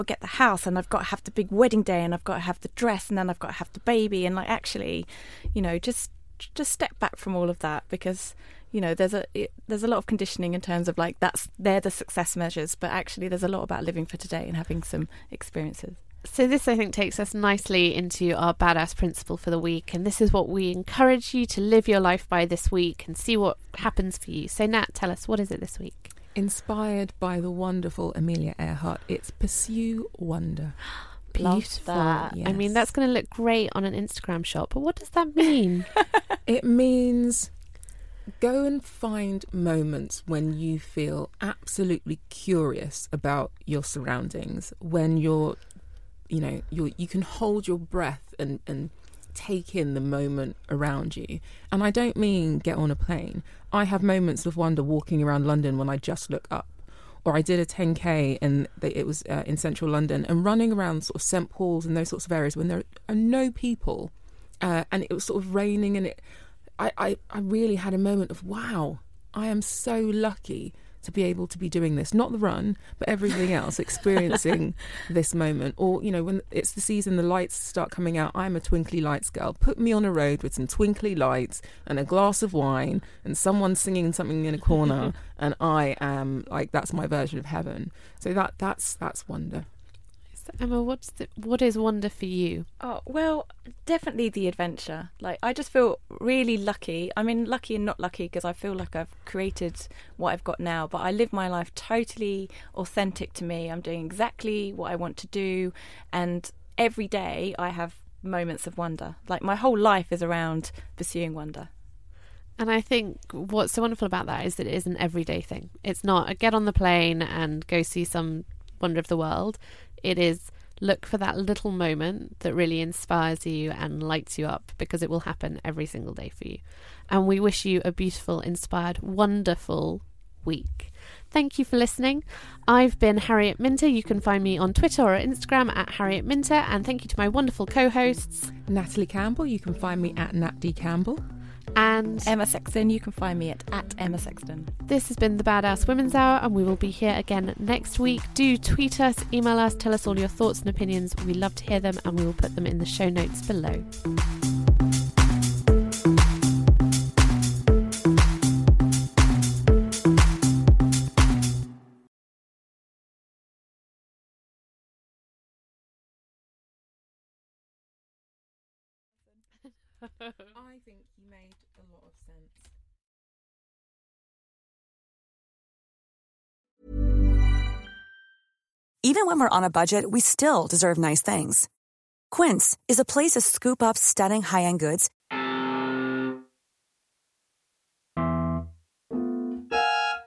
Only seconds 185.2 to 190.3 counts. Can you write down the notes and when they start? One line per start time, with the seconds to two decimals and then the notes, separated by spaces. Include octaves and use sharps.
185.32 C3 A4
188.17 E2 E3 E5 C6 D6
189.11 A3 B3 F4
189.71 A#4 F5 F#5 G#5 E6 F6